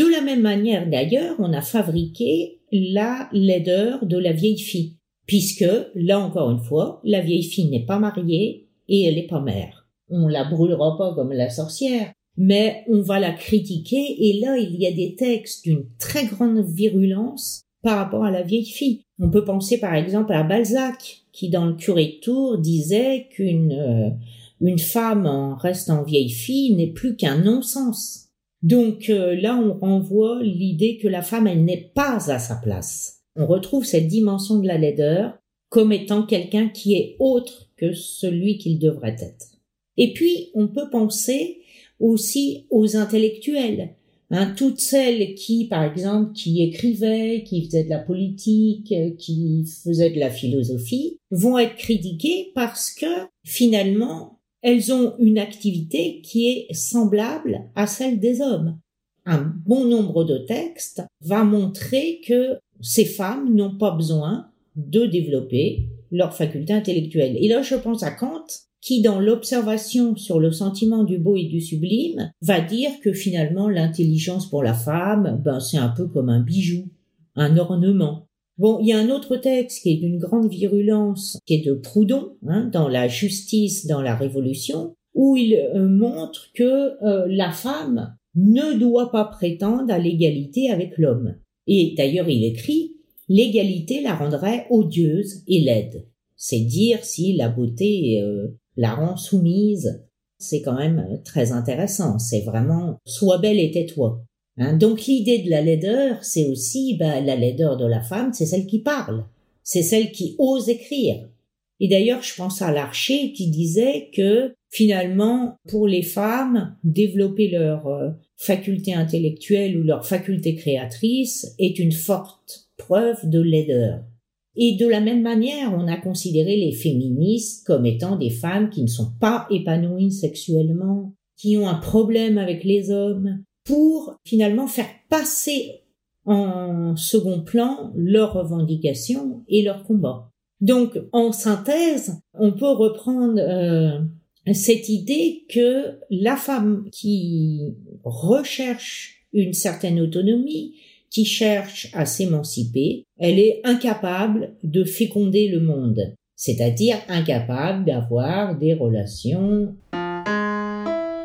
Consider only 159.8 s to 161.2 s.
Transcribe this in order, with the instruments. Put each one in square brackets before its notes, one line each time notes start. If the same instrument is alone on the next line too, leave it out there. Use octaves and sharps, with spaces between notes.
[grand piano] F3
G#3
E4